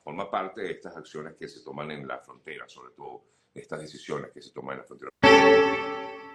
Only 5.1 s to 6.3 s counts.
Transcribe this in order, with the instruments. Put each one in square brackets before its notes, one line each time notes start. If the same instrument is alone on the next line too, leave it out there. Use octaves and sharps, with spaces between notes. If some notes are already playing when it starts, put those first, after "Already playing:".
[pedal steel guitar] C#4 G4 C#5 [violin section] A4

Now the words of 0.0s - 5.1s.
Forma parte de estas acciones que se toman en la frontera, sobre todo estas decisiones que se toman en la frontera.